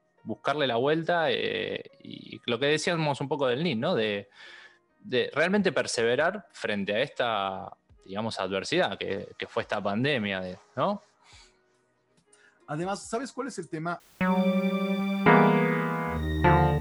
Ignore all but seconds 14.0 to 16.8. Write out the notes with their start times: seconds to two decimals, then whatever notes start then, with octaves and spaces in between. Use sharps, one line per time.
14.21 F#3 G3 D6
15.26 E3 G#3 A#3 B3
16.06 D#2 A#6
16.44 D3 F3